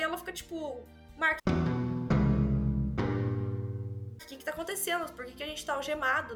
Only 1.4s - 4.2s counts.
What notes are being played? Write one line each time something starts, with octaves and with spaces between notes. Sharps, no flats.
E2 F#3
B2
C2 C#3 E3 G#3
G2 A#2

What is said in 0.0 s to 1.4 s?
ela fica tipo, Mark,